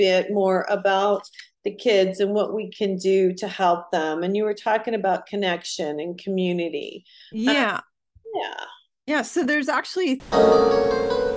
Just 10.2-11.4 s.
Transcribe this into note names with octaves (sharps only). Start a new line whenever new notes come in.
C2 A#2 F#3 A3 C#4 D#5
D5
C#5
C5
B4